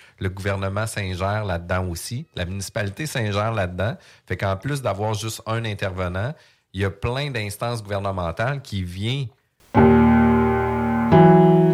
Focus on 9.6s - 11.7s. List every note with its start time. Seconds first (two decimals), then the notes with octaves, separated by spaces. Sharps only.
9.75 D#2 A#2
11.12 E3 F#3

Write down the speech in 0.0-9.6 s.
Le gouvernement s'ingère là-dedans aussi. La municipalité s'ingère là-dedans. Fait qu'en plus d'avoir juste un intervenant, il y a plein d'instances gouvernementales qui viennent